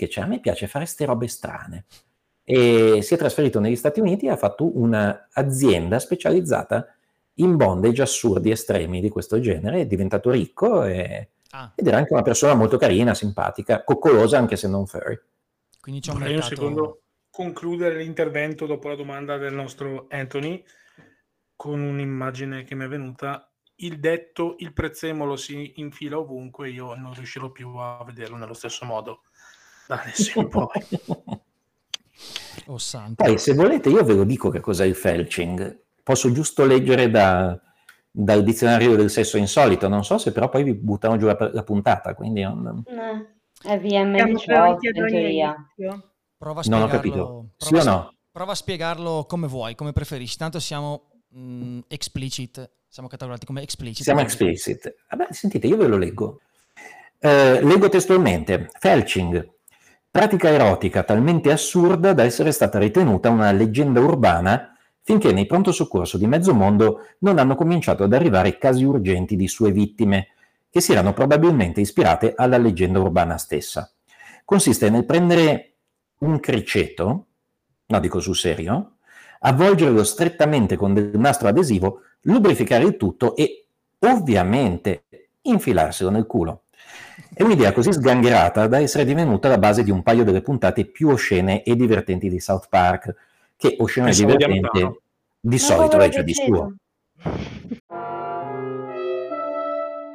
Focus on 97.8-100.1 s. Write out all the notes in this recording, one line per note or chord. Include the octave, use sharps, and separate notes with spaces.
G1 A#2 F3 G3 F5
C3 G#4
F#4 C5 D#5 E5
D4 E5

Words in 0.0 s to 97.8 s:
che c'è, a me piace fare queste robe strane e si è trasferito negli Stati Uniti e ha fatto un'azienda specializzata in bondage assurdi estremi di questo genere, è diventato ricco e, ah. ed era anche una persona molto carina, simpatica, coccolosa anche se non furry. Quindi c'è un, mercato... un secondo concludere l'intervento dopo la domanda del nostro Anthony con un'immagine che mi è venuta. Il detto il prezzemolo si infila ovunque, io non riuscirò più a vederlo nello stesso modo da adesso in poi. Oh, Poi, se volete, io ve lo dico che cos'è il felching posso giusto leggere da, dal dizionario del sesso insolito, non so se però poi vi buttano giù la, la puntata, quindi... Non... È VM18 in teoria. Prova a spiegarlo, non ho capito. Sì o no? Prova a spiegarlo come vuoi, come preferisci. Tanto siamo mh, mm, explicit, siamo catalogati come explicit. Siamo explicit. Vabbè, sentite, io ve lo leggo. Eh, leggo testualmente. Felching pratica erotica talmente assurda da essere stata ritenuta una leggenda urbana finché nei pronto soccorso di mezzo mondo non hanno cominciato ad arrivare casi urgenti di sue vittime, che si erano probabilmente ispirate alla leggenda urbana stessa. Consiste nel prendere un criceto, no dico sul serio, avvolgerlo strettamente con del nastro adesivo, lubrificare il tutto e ovviamente infilarselo nel culo. È un'idea così sgangherata da essere divenuta la base di un paio delle puntate più oscene e divertenti di South Park, che osceno e divertente di solito legge di suo.